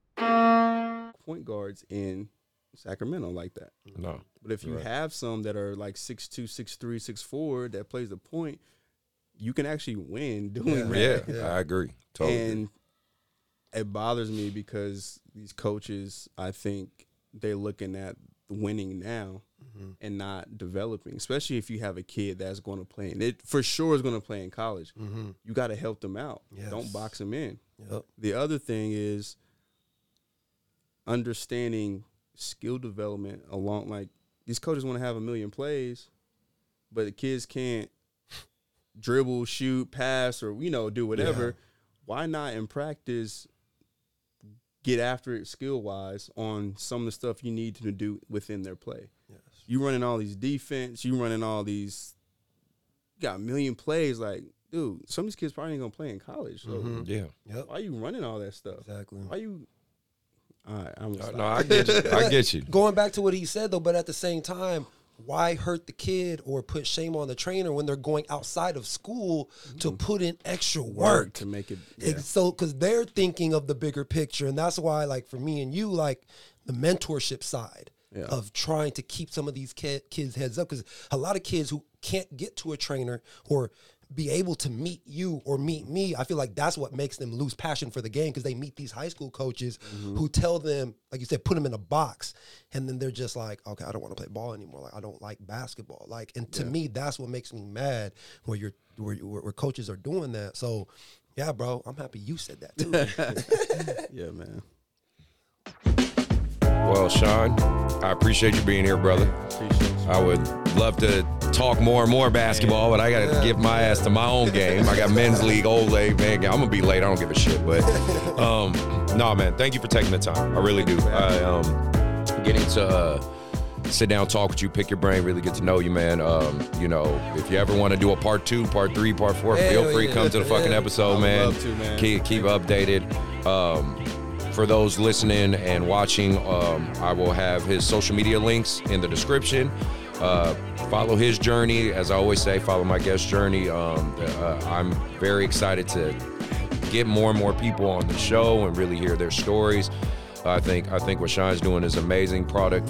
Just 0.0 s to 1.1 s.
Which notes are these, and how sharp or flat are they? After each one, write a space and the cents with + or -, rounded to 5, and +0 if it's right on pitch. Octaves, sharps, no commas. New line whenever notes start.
A#3 -25